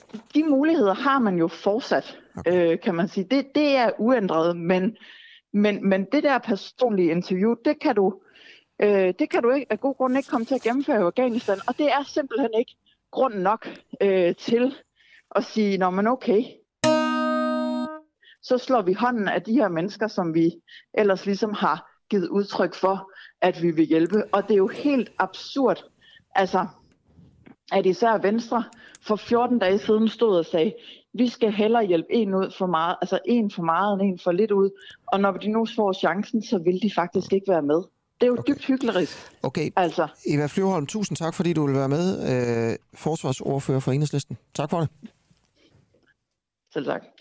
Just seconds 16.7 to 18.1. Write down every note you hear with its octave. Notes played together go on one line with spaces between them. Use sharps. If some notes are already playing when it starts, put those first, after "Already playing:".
B3 D#4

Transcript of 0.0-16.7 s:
de muligheder har man jo fortsat, okay. øh, kan man sige. Det, det er uændret, men men, men det der personlige interview, det kan du, øh, det kan du ikke, af god grund ikke komme til at gennemføre i Afghanistan. Og det er simpelthen ikke grund nok øh, til at sige, når man okay,